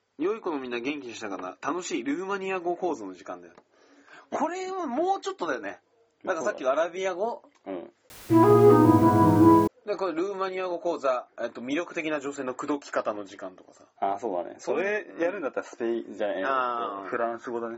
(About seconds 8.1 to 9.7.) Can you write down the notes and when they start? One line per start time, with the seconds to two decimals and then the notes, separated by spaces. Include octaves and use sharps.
8.29 A#2 E4
8.43 G#4
8.48 A#2
8.57 G#4
8.66 B3 D#4
8.84 G#2 E4
8.99 G#2 E4
9.13 E4
9.22 E3 D#4
9.40 G#3 E4